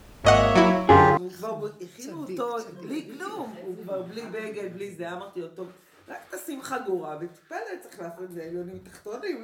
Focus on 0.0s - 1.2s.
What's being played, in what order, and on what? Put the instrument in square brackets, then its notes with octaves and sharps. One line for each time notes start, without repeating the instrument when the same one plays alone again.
[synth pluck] G#1 D#5 F#5 [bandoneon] A#3 C#5 E5
[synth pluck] F#3 E4
[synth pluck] F#2 [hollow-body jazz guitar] D3 G#4 [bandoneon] F#3 F4 G4